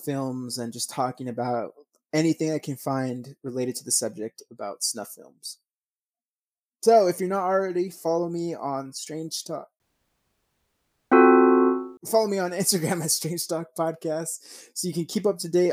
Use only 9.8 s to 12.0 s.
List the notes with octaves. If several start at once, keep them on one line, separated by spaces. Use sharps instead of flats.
C4 F4 F#4 A4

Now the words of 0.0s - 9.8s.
films and just talking about anything I can find related to the subject about snuff films. So if you're not already, follow me on Strange Talk.